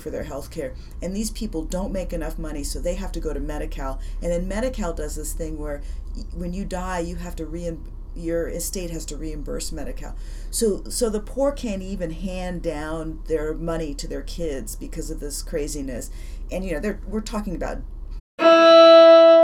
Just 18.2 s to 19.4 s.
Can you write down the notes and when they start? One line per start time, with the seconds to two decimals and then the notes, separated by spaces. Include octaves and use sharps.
18.40 E4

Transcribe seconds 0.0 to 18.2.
for their health care and these people don't make enough money so they have to go to Medi-Cal. And then Medi-Cal does this thing where when you die you have to reimburse your estate has to reimburse Medi-Cal. So so the poor can't even hand down their money to their kids because of this craziness. And you know, they're we're talking about